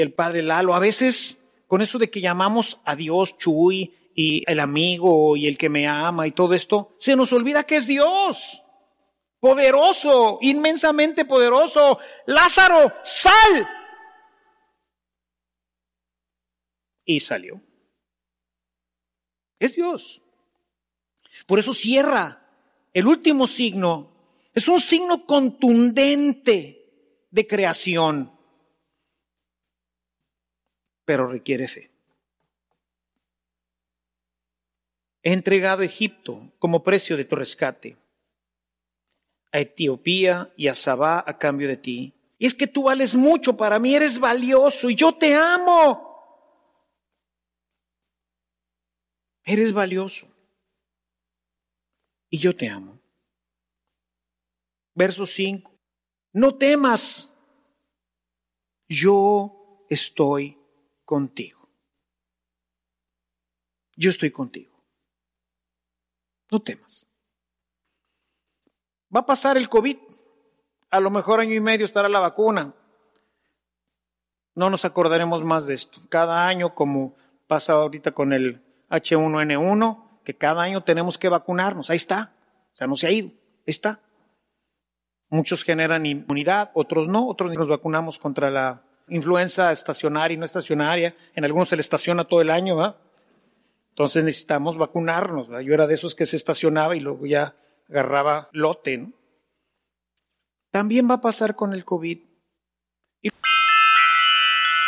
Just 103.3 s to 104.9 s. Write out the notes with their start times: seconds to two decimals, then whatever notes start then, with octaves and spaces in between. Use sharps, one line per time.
103.44 E6 G6 C7 D#7 F7 G7
103.68 E6 A6 E7
103.95 F6 F#6 B6 C7 D7
104.15 B6 F#7
104.65 F#6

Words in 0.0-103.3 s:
el Padre Lalo, a veces con eso de que llamamos a Dios Chuy y el amigo y el que me ama y todo esto, se nos olvida que es Dios. Poderoso, inmensamente poderoso. Lázaro, sal. Y salió. Es Dios. Por eso cierra. El último signo es un signo contundente de creación pero requiere fe. He entregado a Egipto como precio de tu rescate, a Etiopía y a Sabá a cambio de ti. Y es que tú vales mucho para mí, eres valioso y yo te amo. Eres valioso y yo te amo. Verso 5. No temas, yo estoy contigo. Yo estoy contigo. No temas. Va a pasar el COVID. A lo mejor año y medio estará la vacuna. No nos acordaremos más de esto. Cada año, como pasa ahorita con el H1N1, que cada año tenemos que vacunarnos. Ahí está. O sea, no se ha ido. Ahí está. Muchos generan inmunidad, otros no. Otros nos vacunamos contra la influenza estacionaria y no estacionaria. En algunos se le estaciona todo el año, ¿verdad? Entonces necesitamos vacunarnos. ¿verdad? Yo era de esos que se estacionaba y luego ya agarraba lote, ¿no? También va a pasar con el COVID. Y